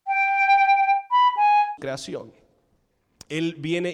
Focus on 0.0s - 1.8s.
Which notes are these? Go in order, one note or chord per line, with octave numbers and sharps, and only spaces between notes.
G5
B5
G#5